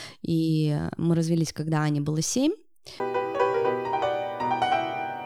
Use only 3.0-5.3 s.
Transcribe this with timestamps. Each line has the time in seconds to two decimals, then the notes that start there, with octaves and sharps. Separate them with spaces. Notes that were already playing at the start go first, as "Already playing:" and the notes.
Already playing: B2 G4 B4
3.14 G4 B4
3.35 C#5
3.39 G4 B4
3.54 A#4
3.65 B2 G4 B4
3.85 A#5
3.93 G5
4.02 D5 F#5
4.40 B2 A#5
4.51 G5
4.62 F#5
4.72 E5 G5